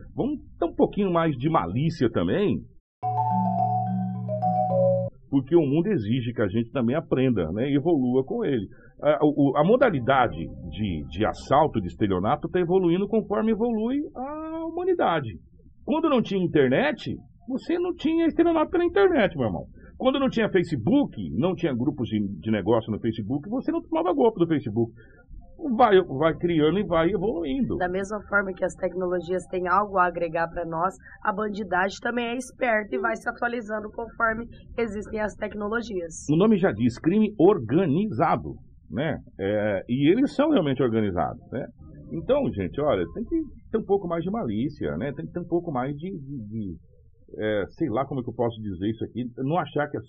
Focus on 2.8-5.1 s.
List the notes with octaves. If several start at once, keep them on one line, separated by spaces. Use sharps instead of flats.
A#2 F#5
A5
F#3 F#5
F5
A#2 F#5
F#3
A#2
D#5
F3 F#5
D#5
A#2 C#5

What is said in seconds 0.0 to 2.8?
vamos ter um pouquinho mais de malícia também,